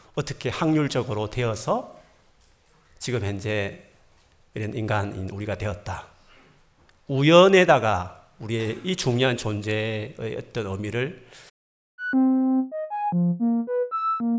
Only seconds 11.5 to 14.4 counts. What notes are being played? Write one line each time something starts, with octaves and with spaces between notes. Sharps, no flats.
F#6
C4
D#5
G#5
F3
A#3
B4
E6
A#3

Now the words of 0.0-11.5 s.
어떻게 확률적으로 되어서 지금 현재 이런 인간인 우리가 되었다. 우연에다가 우리의 이 중요한 존재의 어떤 의미를